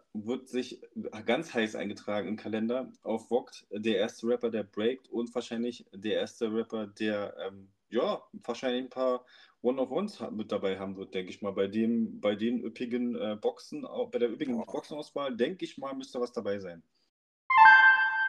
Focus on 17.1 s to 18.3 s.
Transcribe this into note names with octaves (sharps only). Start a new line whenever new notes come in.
C6
A5
G6